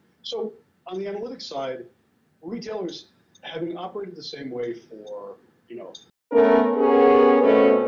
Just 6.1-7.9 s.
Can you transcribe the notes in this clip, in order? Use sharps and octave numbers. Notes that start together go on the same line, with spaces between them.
A3 B3 C#4 A#4
B3 C#4 G4 G#4 A#4
B2 A3 C4 C#4 B4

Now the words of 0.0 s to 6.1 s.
So on the analytics side, retailers having operated the same way for you know